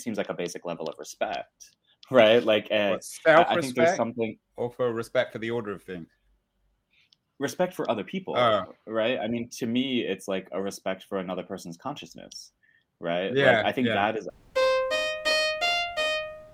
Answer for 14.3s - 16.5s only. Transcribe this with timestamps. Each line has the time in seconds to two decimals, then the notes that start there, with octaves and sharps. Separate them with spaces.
14.56 C5
14.91 D#5
15.26 D#5
15.61 F5
15.97 D#5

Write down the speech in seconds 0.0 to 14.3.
seems like a basic level of respect, right? Like uh, self-respect, I think there's something or for respect for the order of things. Respect for other people, oh. right? I mean, to me, it's like a respect for another person's consciousness, right? Yeah, like, I think yeah. that is